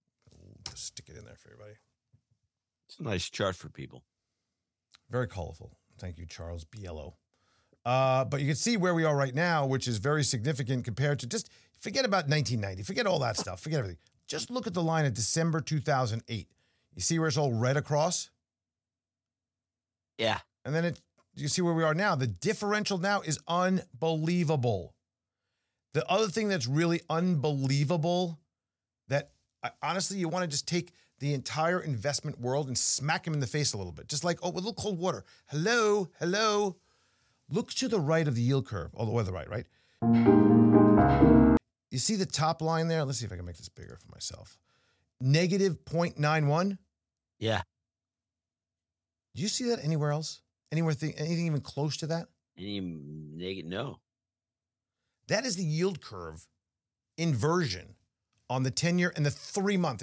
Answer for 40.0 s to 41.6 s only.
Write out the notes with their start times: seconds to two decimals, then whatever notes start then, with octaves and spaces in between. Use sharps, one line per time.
40.02 A#2
40.26 G#3 D#4 G4
40.49 A#2
40.73 G#3 D#4 G4
40.97 C#2
41.21 C3 D#3 A#3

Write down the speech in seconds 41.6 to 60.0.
You see the top line there? Let's see if I can make this bigger for myself. Negative 0.91. Yeah. Do you see that anywhere else? Anywhere, th- anything even close to that? Any neg- no. That is the yield curve inversion on the 10 year and the three month.